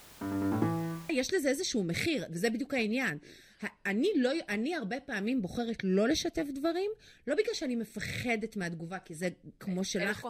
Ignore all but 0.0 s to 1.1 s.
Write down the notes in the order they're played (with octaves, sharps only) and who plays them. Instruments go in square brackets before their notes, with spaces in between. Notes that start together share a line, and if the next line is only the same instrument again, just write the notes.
[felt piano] G2
G2
G2
A2
E3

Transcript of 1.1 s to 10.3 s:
יש לזה איזשהו מחיר, וזה בדיוק העניין. אני, לא, אני הרבה פעמים בוחרת לא לשתף דברים, לא בגלל שאני מפחדת מהתגובה, כי זה כמו לך שלך,